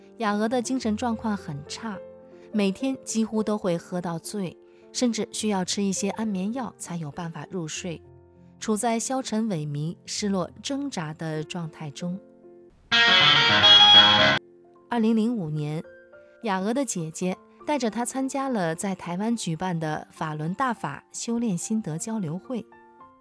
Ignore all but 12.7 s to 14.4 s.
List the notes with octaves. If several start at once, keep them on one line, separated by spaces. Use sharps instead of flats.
A#3
F#3
D3
A#4
G#2
G#4
G#5
G#2
C#2